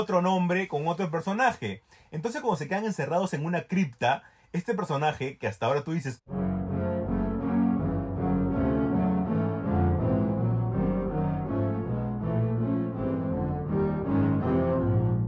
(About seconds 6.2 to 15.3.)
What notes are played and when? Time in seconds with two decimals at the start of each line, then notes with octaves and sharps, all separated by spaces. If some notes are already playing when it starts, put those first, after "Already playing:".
6.29 F#1 F#2 C#3 E3
6.66 F#2 C#3 F3 A3
7.03 F#1 F#2 C#3 E3 A3
7.40 F#2 C#3 F#3 A#3 C#4
7.77 G1 F#2 C#3 E3
8.14 G1 F#2 C#3 F#3
8.51 D2 C3 F3 A3 C#4
8.88 E2 C#3 F#3 A3
9.25 G#2 E3 A3 C#4
9.61 F2 D3 F3 G#3
9.98 A#1 G#2 E3 G#3 C4
10.35 A#1 A#2 F#3
10.71 F#1 F#2 D#3 G3 C4
11.09 F#2 D#3 F#3
11.46 G#2 F3 A3 C#4
11.83 B1 B2 G#3
12.19 A#1 A2 E3 A3
12.56 G#2 F3 A3 C#4
12.93 A1 G2 E3 G#3 C4
13.30 F#1 F2 D3
13.67 F1 D#2 D#3 G3
14.03 G#1 F#2 D#3 G#3 C#4
14.41 F2 C3 E3 G#3 C4
14.78 A#1 G#2 F3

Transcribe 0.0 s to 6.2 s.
otro nombre, con otro personaje. Entonces, cuando se quedan encerrados en una cripta, este personaje, que hasta ahora tú dices,